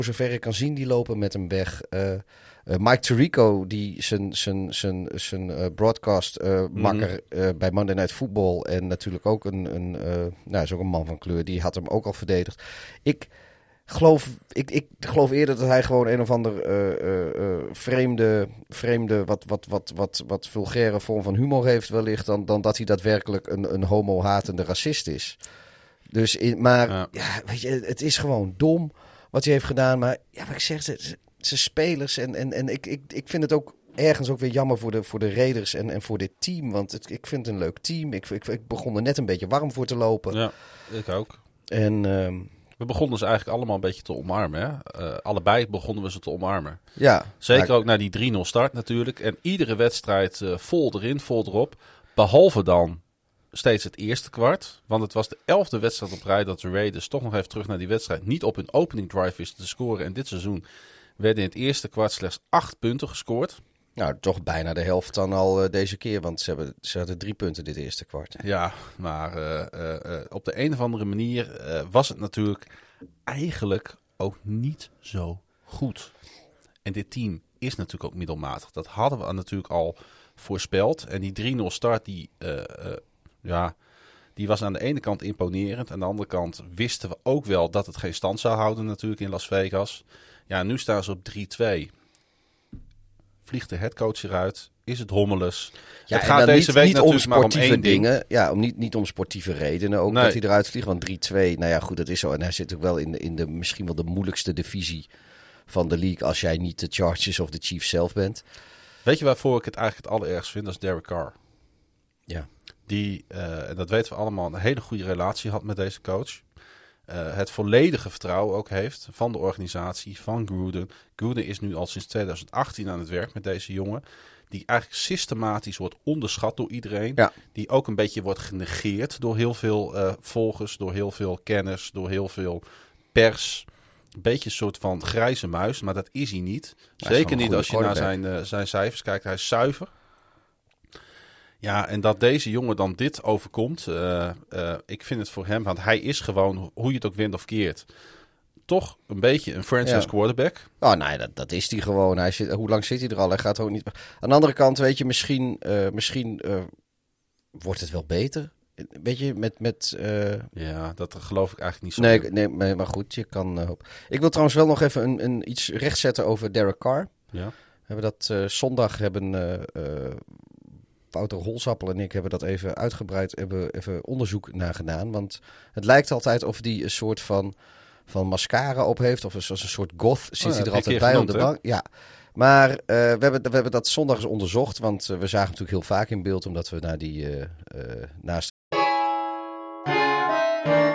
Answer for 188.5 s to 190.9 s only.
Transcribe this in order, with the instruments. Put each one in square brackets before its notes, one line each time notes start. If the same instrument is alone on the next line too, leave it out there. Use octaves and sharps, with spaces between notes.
[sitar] E4 G#4 C#5
[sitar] C#3 F4 G#4 [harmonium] F#5
[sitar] D#4 [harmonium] E5
[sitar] D#3 A3 A#3 [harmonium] D4 D5